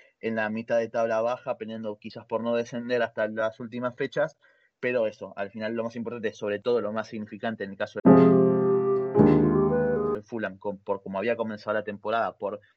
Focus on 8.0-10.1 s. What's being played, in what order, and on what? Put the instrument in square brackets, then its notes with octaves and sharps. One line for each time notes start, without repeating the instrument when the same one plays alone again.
[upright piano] C3 F3 G#3 C4 [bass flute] G#4
[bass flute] G4
[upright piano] D#2 D3 G#3 [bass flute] F4
[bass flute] F4
F4
G4
B4
G#4